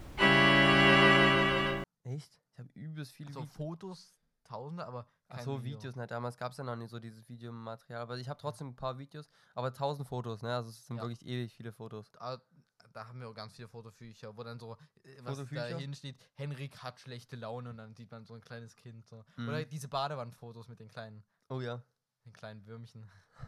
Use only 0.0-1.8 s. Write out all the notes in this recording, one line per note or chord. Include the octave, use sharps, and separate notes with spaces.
C#3 G3 E4 G4 C#5 F#6